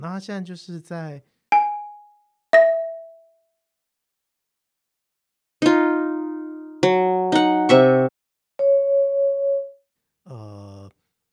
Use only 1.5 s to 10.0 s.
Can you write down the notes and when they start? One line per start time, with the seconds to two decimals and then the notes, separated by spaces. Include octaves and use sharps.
1.52 G#5
2.53 E5 A#6
5.62 D#4 F4
6.83 F#3
7.32 D#4 F#5
7.69 C3 E5 C#6
8.59 C#5